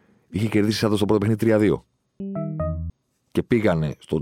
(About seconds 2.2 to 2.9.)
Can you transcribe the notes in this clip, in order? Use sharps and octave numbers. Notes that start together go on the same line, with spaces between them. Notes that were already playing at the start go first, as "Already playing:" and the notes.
Already playing: G3
D#3 E5
E2 D#5